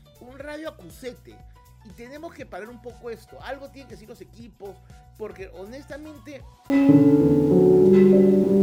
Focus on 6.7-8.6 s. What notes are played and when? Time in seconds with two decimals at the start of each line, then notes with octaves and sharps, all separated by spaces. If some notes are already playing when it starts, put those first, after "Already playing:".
Already playing: C#4
6.88 D3
7.20 E2
7.51 F#3
7.82 G3
8.13 D4
8.43 G3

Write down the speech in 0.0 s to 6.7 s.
un radio acusete. Y tenemos que parar un poco esto. Algo tienen que decir los equipos. Porque honestamente,